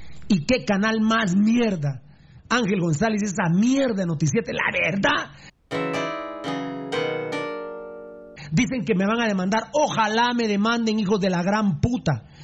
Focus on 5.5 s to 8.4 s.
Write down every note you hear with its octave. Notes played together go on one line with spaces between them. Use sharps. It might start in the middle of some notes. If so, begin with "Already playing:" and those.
C#3 E3 F#3 G#3 E5
D#4 E4 G#4 D5
C#3 E3 F#3 G#4
B2 D#3 A#3 B4 C5 F#5
D4 A#4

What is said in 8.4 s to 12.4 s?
Dicen que me van a demandar. Ojalá me demanden, hijos de la gran puta.